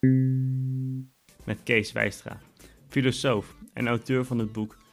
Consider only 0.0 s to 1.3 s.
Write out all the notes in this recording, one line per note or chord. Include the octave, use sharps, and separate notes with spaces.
C3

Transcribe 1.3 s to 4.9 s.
met Kees Wijstra, filosoof en auteur van het boek